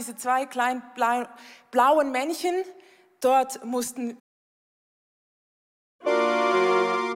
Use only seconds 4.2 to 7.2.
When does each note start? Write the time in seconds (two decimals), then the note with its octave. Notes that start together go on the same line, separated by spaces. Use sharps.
6.06 A#3 D4 F4 F#4 A#4 C6 D6
6.53 F#3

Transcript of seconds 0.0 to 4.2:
diese zwei kleinen blauen Männchen. Dort mussten